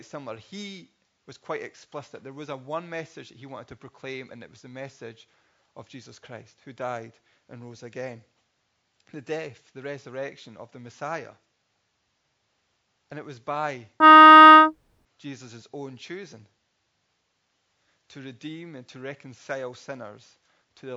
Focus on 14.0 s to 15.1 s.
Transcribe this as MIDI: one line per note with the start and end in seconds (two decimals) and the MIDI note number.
14.02 14.63 63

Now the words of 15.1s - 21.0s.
Jesus' own choosing to redeem and to reconcile sinners to the